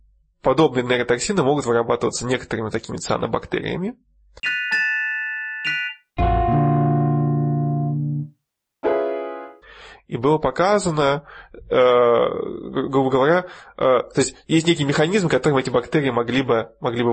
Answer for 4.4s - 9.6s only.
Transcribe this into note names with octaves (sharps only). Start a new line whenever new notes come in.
F#6 A6 B6 D#7 F7
A5 F#6 A6 E7
F#6 B6 D7 D#7 F7
A1 F2 F4 F#4
A#2 D3
C#4 E4 F4 G#4 B4